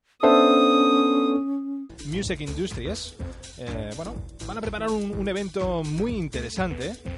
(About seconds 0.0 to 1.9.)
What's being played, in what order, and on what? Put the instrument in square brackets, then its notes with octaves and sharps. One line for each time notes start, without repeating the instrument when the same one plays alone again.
[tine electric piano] B3 D4 A4 [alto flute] C#4 [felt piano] C5 E5 [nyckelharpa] D#6